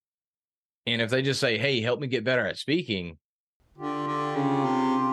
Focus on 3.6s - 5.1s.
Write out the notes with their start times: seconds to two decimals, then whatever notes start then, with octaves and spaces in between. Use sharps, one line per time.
3.78 D3 F4 G4
4.07 D3
4.35 C#3
4.65 C3